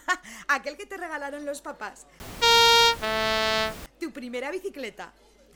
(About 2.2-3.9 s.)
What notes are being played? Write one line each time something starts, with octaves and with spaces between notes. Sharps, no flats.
A#4
A3